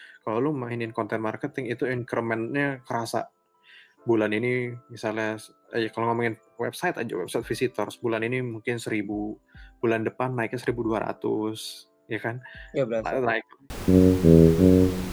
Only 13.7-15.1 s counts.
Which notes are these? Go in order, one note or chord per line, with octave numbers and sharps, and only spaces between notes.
F#2
E2
F#2